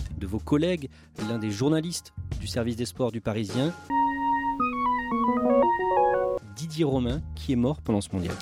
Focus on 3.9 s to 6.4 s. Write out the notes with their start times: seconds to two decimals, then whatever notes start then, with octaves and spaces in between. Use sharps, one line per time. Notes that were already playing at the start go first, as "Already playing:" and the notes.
Already playing: C#4 A#5
4.60 B3 D#6
4.73 C#6
4.86 B5
4.98 A#5
5.11 A#3 C#6
5.24 B3 B5
5.37 D#5
5.45 B3
5.50 C#5
5.63 F4 A#5
5.79 F#4 A#5
5.91 C#5
5.97 B4 G#5
6.13 C#5 F#5